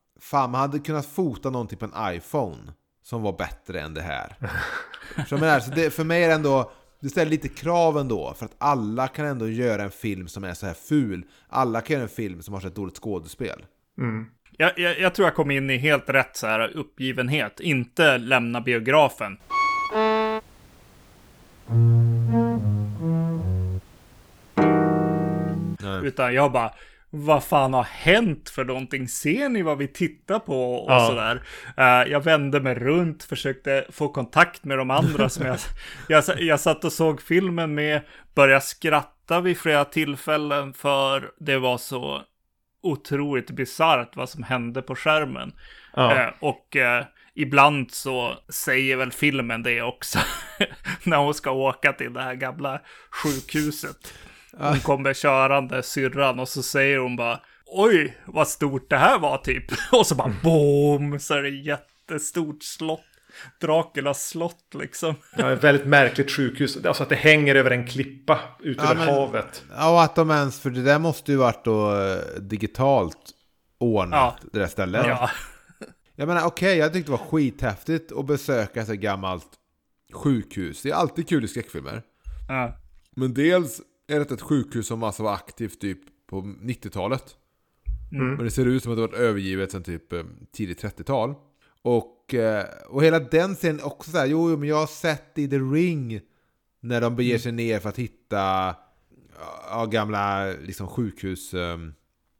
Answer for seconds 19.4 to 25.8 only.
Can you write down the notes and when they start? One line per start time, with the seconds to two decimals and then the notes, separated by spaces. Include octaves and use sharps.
19.52 C#6
19.92 A3
21.66 A#2
22.29 A#3
22.61 G#2
22.98 E3
23.39 F#2
24.57 G2 E3 D#4 F#4 A#4